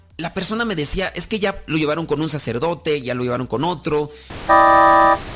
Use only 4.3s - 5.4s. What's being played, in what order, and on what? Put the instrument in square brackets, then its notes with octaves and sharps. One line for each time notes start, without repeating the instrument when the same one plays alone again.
[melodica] E4 D5 D#5 G5